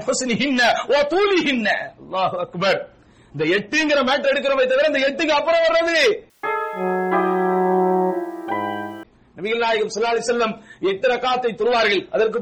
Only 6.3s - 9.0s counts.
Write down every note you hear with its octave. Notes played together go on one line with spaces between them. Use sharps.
G#4 A4 D#5
F#3
E4 G4 D#5
F4
G#2 G5 B5